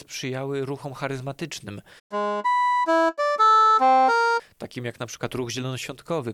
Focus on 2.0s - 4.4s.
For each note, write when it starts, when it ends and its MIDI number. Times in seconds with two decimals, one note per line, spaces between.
2.12 2.40 56
2.45 2.84 83
2.87 3.08 64
3.18 3.35 74
3.39 3.77 69
3.80 4.08 60
4.08 4.37 70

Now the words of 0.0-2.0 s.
sprzyjały ruchom charyzmatycznym,